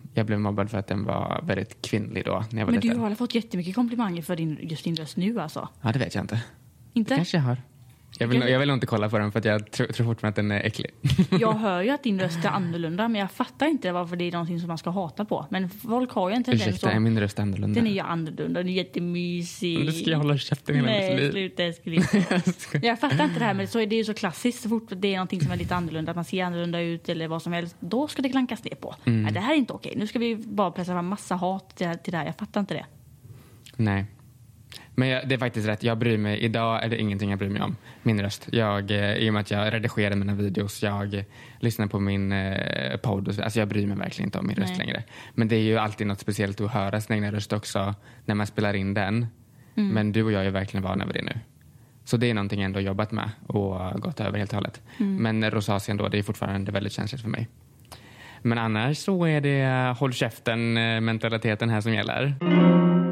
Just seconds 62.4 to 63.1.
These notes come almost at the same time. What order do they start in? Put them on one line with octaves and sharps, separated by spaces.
F3 D#4 D4 F#3 C4